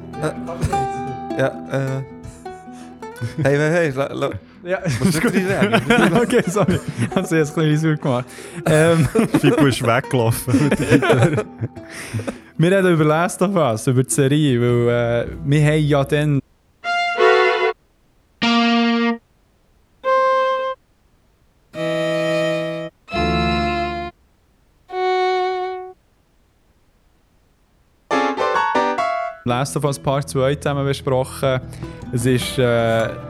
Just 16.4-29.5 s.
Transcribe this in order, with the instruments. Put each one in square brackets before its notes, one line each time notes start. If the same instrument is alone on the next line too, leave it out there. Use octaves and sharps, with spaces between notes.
[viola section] F5
F#4 A4 B4 F5
[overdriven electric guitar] A#3
[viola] C5
[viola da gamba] E3 D#5
[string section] D2 E3 E6 [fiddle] F4
[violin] F#4
[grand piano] C4 C#4 F4 G#4 A4 D5
G4 A4 B4 C5 D5
A5 A#5 C#6 F#6 G#6
B3 D4 G4 D5 A#5
E5 F5 C#6